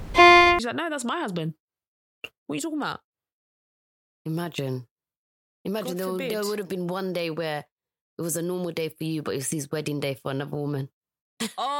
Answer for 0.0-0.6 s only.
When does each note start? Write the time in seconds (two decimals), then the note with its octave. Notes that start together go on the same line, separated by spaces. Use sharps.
0.16 F4